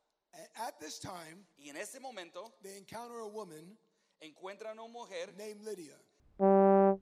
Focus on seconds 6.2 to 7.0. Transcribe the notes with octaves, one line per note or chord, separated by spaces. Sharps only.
G3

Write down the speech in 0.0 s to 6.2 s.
And at this time, Y en ese momento they encounter a woman encuentran a una mujer named Lydia.